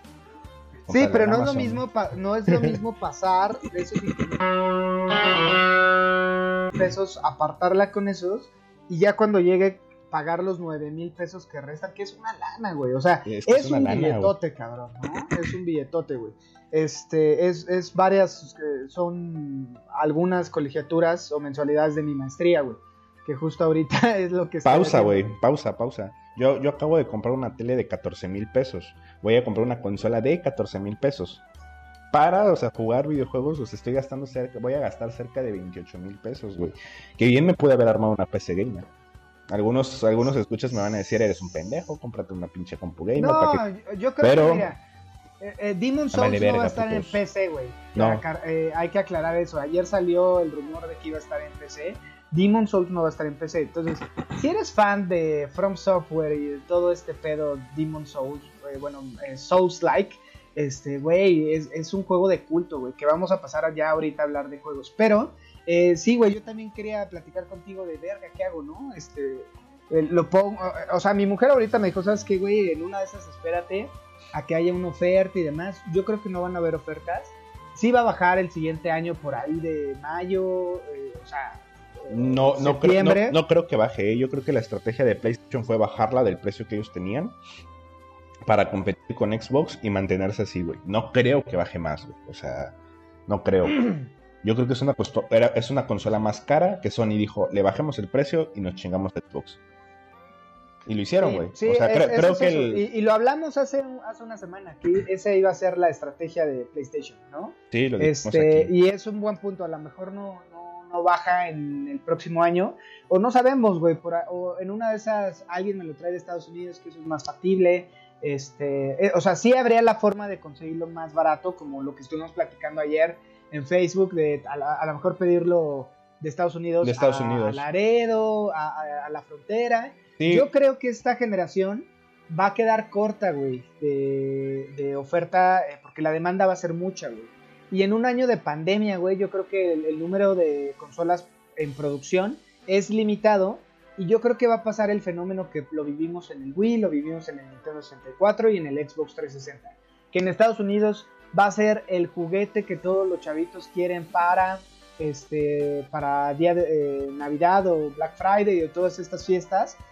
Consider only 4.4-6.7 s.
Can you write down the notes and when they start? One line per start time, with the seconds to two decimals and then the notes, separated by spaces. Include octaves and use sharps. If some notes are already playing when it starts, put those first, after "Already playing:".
Already playing: F#3
5.10 G#3
5.23 F#3
5.35 E3
5.48 F#3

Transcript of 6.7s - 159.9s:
pesos, apartarla con esos y ya cuando llegue pagar los 9 mil pesos que restan, que es una lana, güey. O sea, Es es, que es una un lana, billetote, cabrón, ¿no? Es un billetote, güey. Este, es, es varias, son algunas colegiaturas o mensualidades de mi maestría, güey. Que justo ahorita es lo que Pausa, güey, pausa, pausa. Yo, yo acabo de comprar una tele de 14 mil pesos. Voy a comprar una consola de 14 mil pesos. Para, o sea, jugar videojuegos, los estoy gastando cerca, voy a gastar cerca de 28 mil pesos, güey. Que bien me pude haber armado una PC gamer. Algunos, algunos escuchas me van a decir, eres un pendejo, cómprate una pinche compu gamer. para que-". No, yo- yo creo Pero- que, mira, eh, eh, Demon Souls Vale no va a estar en. PC, güey. No. Eh, hay que aclarar eso. Ayer salió el rumor de que iba a estar en PC. Demon Souls no va a estar en PC. Entonces, si eres fan de From Software y de todo este pedo Demon Souls, eh, bueno, eh, Souls-like, este, güey, es, un juego de culto, güey, que vamos a pasar ya ahorita a hablar de juegos. Pero, eh, sí, güey, yo también quería platicar contigo de verga, ¿qué hago, no? Este, eh, lo pongo, o sea, mi mujer ahorita me dijo, ¿sabes qué, güey? En una de esas espérate a que haya una oferta y demás. Yo creo que no van a haber ofertas. Sí va a bajar el siguiente año por ahí de mayo, o sea, No, no, creo, no, no creo que baje. ¿eh? Yo creo que la estrategia de PlayStation fue bajarla del precio que ellos tenían para competir con Xbox y mantenerse así, güey. No creo que baje más, güey. O sea, no creo. Yo creo que es una, es una consola más cara que Sony dijo, le bajemos el precio y nos chingamos Xbox. Y lo hicieron, güey. sí, o sea, es- creo, eso creo es que el... y, y lo hablamos hace, hace una semana, que esa iba a ser la estrategia de PlayStation, ¿no? Sí, lo Este, aquí. y es un buen punto, a lo mejor no, no, no baja en el próximo año, o no sabemos, güey, o en una de esas alguien me lo trae de Estados Unidos, que eso es más factible, este, eh, o sea, sí habría la forma de conseguirlo más barato, como lo que estuvimos platicando ayer en Facebook, de a, la- a lo mejor pedirlo de Estados Unidos, De Estados a, Unidos. a Laredo, a, a- a la frontera, Sí, yo creo que esta generación va a quedar corta, güey, de, de oferta, eh, porque la demanda va a ser mucha, güey. Y en un año de pandemia, güey, yo creo que el, número de consolas en producción es limitado. Y yo creo que va a pasar el fenómeno que lo vivimos en el Wii, lo vivimos en el Nintendo 64 y en el Xbox 360. Que en Estados Unidos va a ser el juguete que todos los chavitos quieren para este para día de eh, Navidad o Black Friday o todas estas fiestas